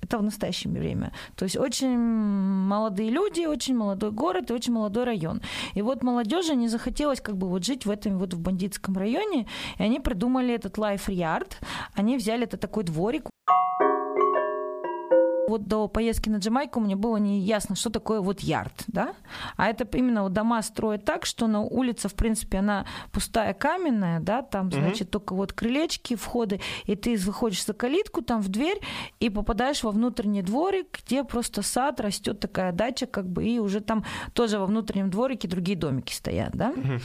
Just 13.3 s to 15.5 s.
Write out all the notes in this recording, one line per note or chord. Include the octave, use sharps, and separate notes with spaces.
F#5 B5 C#6 D#6
C#4 F4 G4 G#4 D5 D#5
F#4 G#4 C#6
D5 D#5 B5
F4 D5 B5
E4 C5